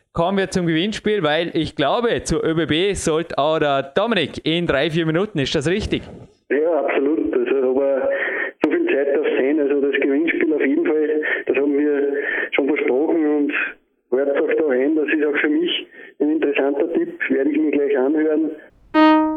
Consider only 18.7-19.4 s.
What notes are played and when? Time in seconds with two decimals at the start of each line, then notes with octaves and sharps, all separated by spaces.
18.94 D#4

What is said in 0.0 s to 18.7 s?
kommen wir zum Gewinnspiel, weil ich glaube, zur ÖBB sollte auch der Dominik in drei, vier Minuten. Ist das richtig? Ja, absolut. Also, aber so viel Zeit darf sein. Also das Gewinnspiel auf jeden Fall, das haben wir schon versprochen und hört auch da rein, das ist auch für mich ein interessanter Tipp, werde ich mir gleich anhören,